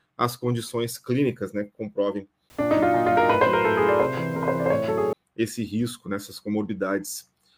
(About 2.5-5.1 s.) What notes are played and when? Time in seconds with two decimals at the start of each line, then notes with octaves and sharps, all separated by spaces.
2.58 A#2 D4
2.71 D#4
2.77 F#3
2.82 F4
2.94 A#2
3.06 F#3 F4
3.17 A#4
3.29 A2 B4
3.41 C5
3.47 F#3
3.53 A#4
3.64 A2 A4
3.77 G#4
3.83 F#3
3.88 D5
4.00 C3 C5
4.17 E3 B4
4.35 C3 A#4
4.43 B4
4.48 C5
4.54 E3
4.60 D5
4.66 C5
4.70 A2 C#5
4.88 F#3 A4
4.97 G#4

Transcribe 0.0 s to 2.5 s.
às condições clínicas, né, que comprovem